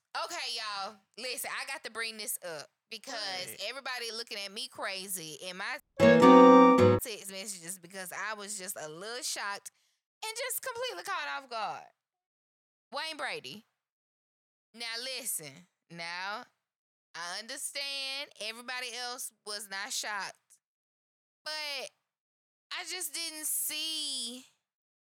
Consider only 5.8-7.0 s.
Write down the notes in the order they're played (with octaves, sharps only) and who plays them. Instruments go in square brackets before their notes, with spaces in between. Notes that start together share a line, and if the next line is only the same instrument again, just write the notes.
[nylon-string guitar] E3 A#3 [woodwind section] C#5
[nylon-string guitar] F#3 B3 D#4 [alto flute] C4 [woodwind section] A#5 D6
[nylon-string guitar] G#2 F#3 B3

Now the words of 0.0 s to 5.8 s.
Okay, y'all. Listen, I got to bring this up because everybody looking at me crazy in my